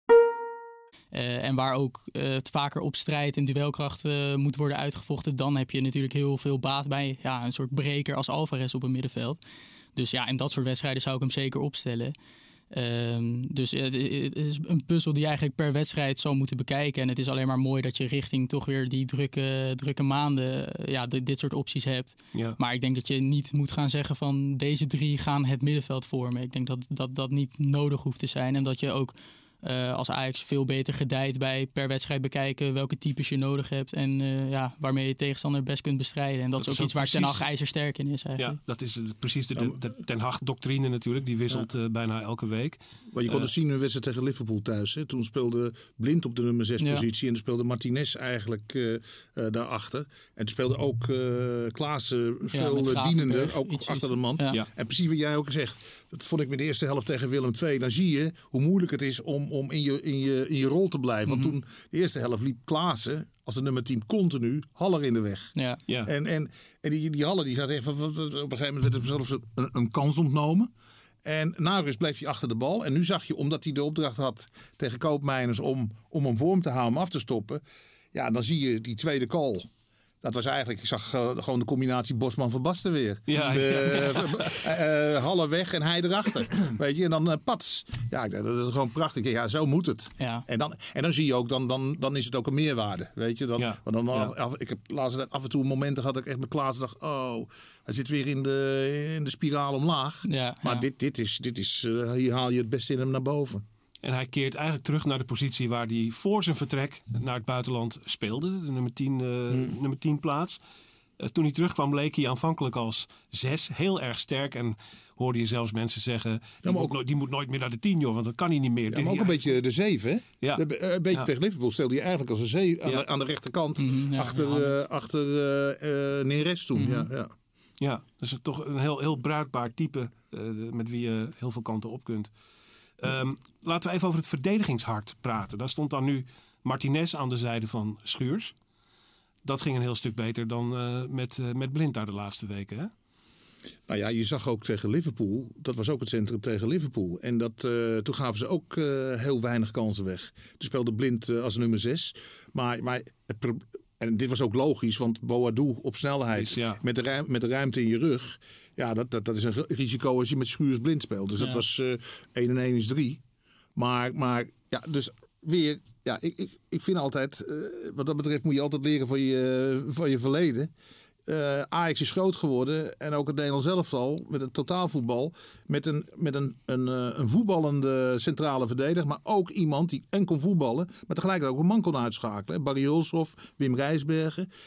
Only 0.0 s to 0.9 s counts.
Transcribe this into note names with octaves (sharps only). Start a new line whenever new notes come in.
A#4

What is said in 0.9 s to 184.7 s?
eh, en waar ook eh, het vaker op strijd en duelkracht eh, moet worden uitgevochten. Dan heb je natuurlijk heel veel baat bij ja, een soort breker als Alvarez op het middenveld. Dus ja, in dat soort wedstrijden zou ik hem zeker opstellen. Ehm, dus het het is een puzzel die je eigenlijk per wedstrijd zou moeten bekijken. En het is alleen maar mooi dat je richting toch weer die drukke, drukke maanden eh, ja, dit, dit soort opties hebt. Ja. Maar ik denk dat je niet moet gaan zeggen van deze drie gaan het middenveld vormen. Ik denk dat dat, dat niet nodig hoeft te zijn. En dat je ook eh, als Ajax veel beter gedijt bij per wedstrijd bekijken welke types je nodig hebt. En eh, ja, waarmee je tegenstander best kunt bestrijden. En dat, Dat is is ook iets waar Ten Hag ijzersterk in is Ja, eigenlijk. dat is eh, precies de, de, de Ten Hag-doctrine natuurlijk. Die wisselt bijna elke week. Maar je kon het zien in wedstrijd tegen Liverpool thuis. Hè. Toen speelde Blind op de nummer 6 Ja. positie. En dan speelde Martinez eigenlijk daarachter. En toen speelde ook eh Klaassen veel Gravenberg, dienender. Ook iets- achter iets- de man. ja. Ja. En precies wat jij ook zegt. Dat vond ik met de eerste helft tegen Willem II. Dan zie je hoe moeilijk het is om, om in, je, in, je, in je rol te blijven. Want toen de eerste helft liep Klaassen als de nummer 10 continu Haller in de weg. Ja. Ja. En, en, en die, die Haller die gaat echt, op een gegeven moment werd hem zelfs een, een kans ontnomen. En na rust bleef hij achter de bal. En nu zag je, omdat hij de opdracht had tegen Koopmijners om, om hem vorm te houden, om af te stoppen. Ja, dan zie je die tweede call. Dat was eigenlijk, ik zag eh, gewoon de combinatie Bosman van Basten weer. Ja, de, ja, eh, eh, Halle weg en hij erachter. Weet je, en dan eh, pats. Ja, ik dacht, dat is gewoon prachtig. Ja, zo moet het. Ja. En, dan, en dan zie je ook, dan, dan, dan is het ook een meerwaarde. Weet je, dan, Ja. want dan, af, ik heb laatste tijd af en toe momenten gehad dat ik echt met Klaas dacht, oh, hij zit weer in de, in de spiraal omlaag. Maar dit, dit is, dit is eh, hier haal je het beste in hem naar boven. En hij keert eigenlijk terug naar de positie waar hij voor zijn vertrek naar het buitenland speelde. De nummer 10, eh, nummer 10 plaats. Eh, toen hij terugkwam leek hij aanvankelijk als zes. Heel erg sterk. En hoorde je zelfs mensen zeggen... Die, maar moet, ook- die moet nooit meer naar de 10 joh. Want dat kan hij niet meer. Ja, maar ook een beetje de zeven, hè? Ja. De- eh, een beetje Ja. tegen Liverpool stelde hij eigenlijk als een zeven aan, Ja. de, aan de rechterkant. Mhm, ja, achter ja. eh, achter Neres toen. Mhm. ja, ja. Ja, dus het toch een heel, heel bruikbaar type eh, met wie je heel veel kanten op kunt. Ehm, laten we even over het verdedigingshart praten. Daar stond dan nu Martinez aan de zijde van Schuurs. Dat ging een heel stuk beter dan eh, met, eh, met Blind daar de laatste weken. Nou ja, je zag ook tegen Liverpool. Dat was ook het centrum tegen Liverpool. En dat, eh, toen gaven ze ook heel weinig kansen weg. Toen speelde Blind als nummer 6. Maar, maar het pro- en dit was ook logisch, want Boadu op snelheid ja. met, de ruim, met de ruimte in je rug. Ja, dat, dat, dat is een risico als je met Schuurs blind speelt. Dus dat was eh 1 en 1 is 3. Maar, maar ja, dus weer, ja, ik, ik, ik vind altijd, eh, wat dat betreft moet je altijd leren van je, van je verleden. Eh, Ajax is groot geworden en ook het Nederlands elftal met het totaalvoetbal. Met een, met een, een, eh, een voetballende centrale verdediger, maar ook iemand die en kon voetballen, maar tegelijkertijd ook een man kon uitschakelen. Barry Hulshoff, Wim Rijsbergen.